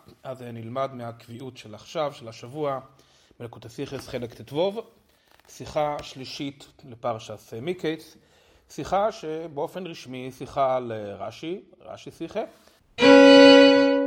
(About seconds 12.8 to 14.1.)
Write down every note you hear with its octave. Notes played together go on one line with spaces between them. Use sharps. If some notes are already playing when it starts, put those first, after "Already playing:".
C#4 B4